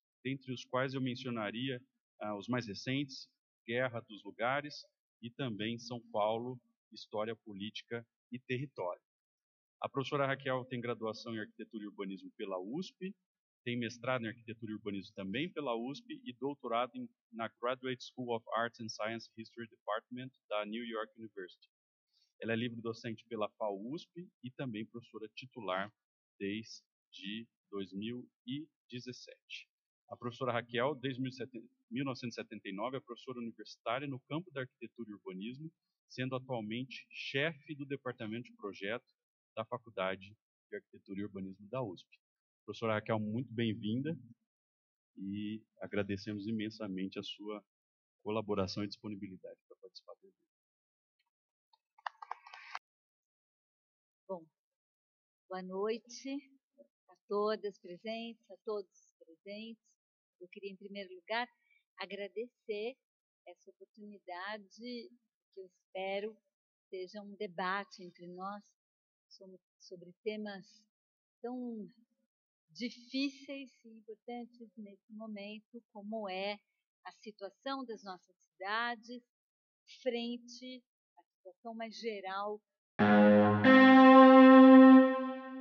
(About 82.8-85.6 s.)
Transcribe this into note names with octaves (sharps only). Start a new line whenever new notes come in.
G#2
C4